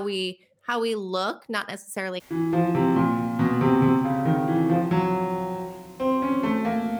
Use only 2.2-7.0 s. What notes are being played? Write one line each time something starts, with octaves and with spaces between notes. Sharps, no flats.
E3
F3
C3
A#2
B2
C3
C3
C#3
D#3
E3
F3
F#3
C4
C#4
A3
A#3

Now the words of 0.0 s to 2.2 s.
we how we look, not necessarily